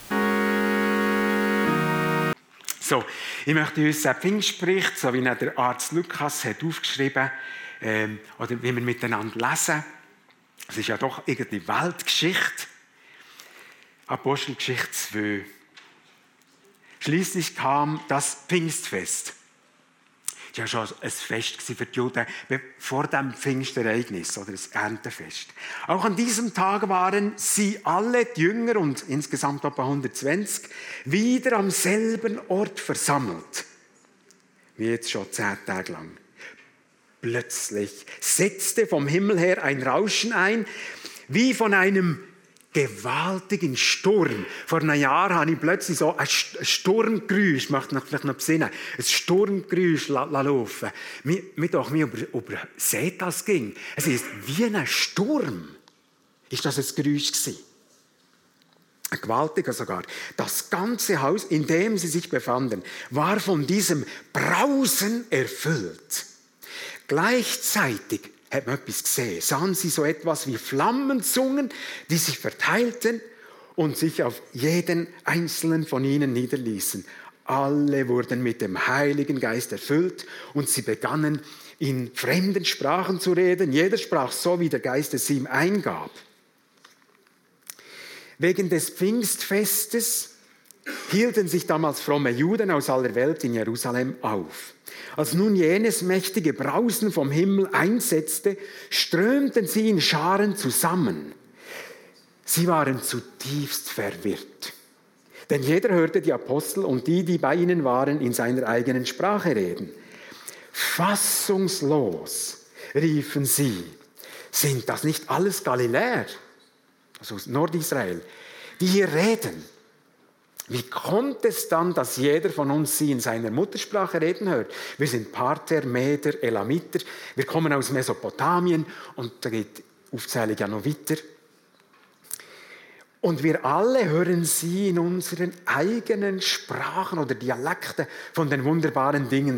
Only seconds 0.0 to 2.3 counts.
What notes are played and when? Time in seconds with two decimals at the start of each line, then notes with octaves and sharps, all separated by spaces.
0.10 G#3 C#4 F#4 A#4
1.65 D#3 F#3 A#3 D#4